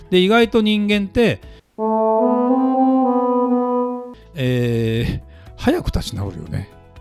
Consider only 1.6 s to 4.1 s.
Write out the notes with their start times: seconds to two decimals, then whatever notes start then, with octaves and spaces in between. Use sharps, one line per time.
1.79 A3
2.21 B3
2.49 C4
2.77 C4
3.04 B3
3.47 B3